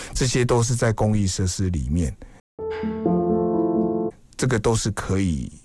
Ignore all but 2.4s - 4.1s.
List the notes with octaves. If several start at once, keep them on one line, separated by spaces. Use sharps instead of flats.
A4
A3
F3
A3
E4
A3